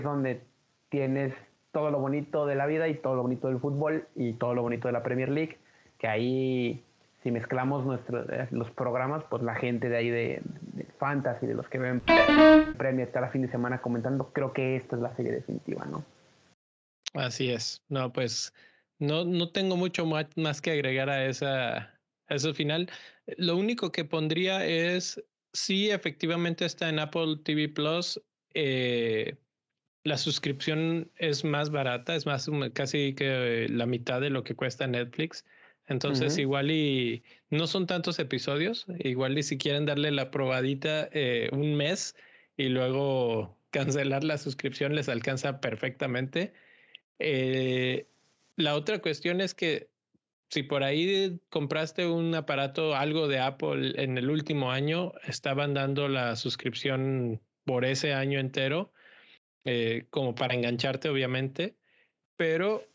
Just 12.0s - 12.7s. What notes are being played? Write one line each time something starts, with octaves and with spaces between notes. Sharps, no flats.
E4
D5
D4
D#4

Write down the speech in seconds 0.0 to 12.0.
donde tienes todo lo bonito de la vida y todo lo bonito del fútbol y todo lo bonito de la Premier League, que ahí si mezclamos nuestros eh, los programas, pues la gente de ahí de, Fantasy, de los que ven